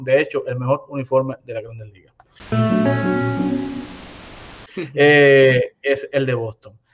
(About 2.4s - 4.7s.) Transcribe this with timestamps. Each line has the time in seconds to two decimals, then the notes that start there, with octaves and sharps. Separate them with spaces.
2.52 A#2 A3
2.70 F#3 B3 D4 F#4
2.86 A#2 C#4
3.03 F#3 B3 D4 F#4
3.21 A#2
3.37 F#3 B3 D4 F#4